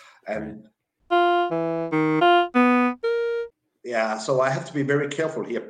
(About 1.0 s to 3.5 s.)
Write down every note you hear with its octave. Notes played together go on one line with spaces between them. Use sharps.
F4
E3
D#3
F4
B3
A#4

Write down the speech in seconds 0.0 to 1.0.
and